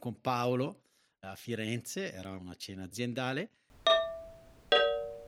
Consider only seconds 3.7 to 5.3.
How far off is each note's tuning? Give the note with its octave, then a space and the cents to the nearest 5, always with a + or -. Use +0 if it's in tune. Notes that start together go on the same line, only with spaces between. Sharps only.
E5 +0 D6 +0
A#4 +0 D5 -30 F#5 -15